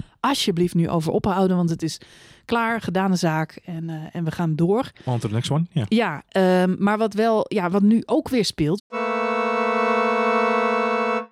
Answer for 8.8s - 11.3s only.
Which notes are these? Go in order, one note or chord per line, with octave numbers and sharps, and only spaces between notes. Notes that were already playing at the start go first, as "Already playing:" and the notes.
A3 A#3 B4 C#6 E6